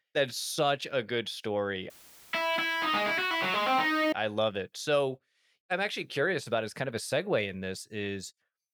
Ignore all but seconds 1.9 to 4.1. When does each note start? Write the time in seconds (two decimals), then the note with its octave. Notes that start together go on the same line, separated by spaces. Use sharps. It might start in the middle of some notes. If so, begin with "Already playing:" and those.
2.34 E4
2.59 E4
2.83 D#4
2.94 G#3
3.06 E4
3.19 F#4
3.31 E4
3.42 F#3
3.54 G#3
3.66 C4
3.78 D#4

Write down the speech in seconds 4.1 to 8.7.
I love it. So I'm actually curious about as kind of a segue in this is